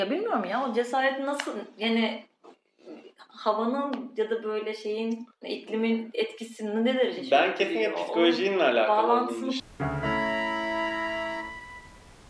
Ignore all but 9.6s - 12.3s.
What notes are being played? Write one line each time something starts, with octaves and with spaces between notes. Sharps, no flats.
D2 C#3
A3 C#4 E4 A#5 B5